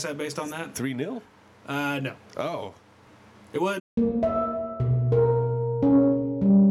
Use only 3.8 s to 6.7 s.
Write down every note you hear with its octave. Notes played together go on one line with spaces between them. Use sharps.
A#3
E5
B2
A#4
C#4
G3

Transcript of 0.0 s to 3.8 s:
at based on that? 3 0? Uh, no. Oh. It was